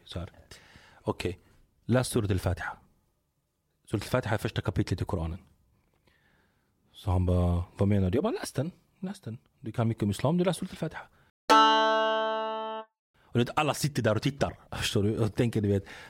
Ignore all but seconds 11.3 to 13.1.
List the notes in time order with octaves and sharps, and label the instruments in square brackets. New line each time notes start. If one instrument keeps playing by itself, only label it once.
[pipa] A3 D4 E5 A5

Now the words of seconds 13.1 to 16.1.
ولد الله ست دار تيتر اشتري تنك دي بيت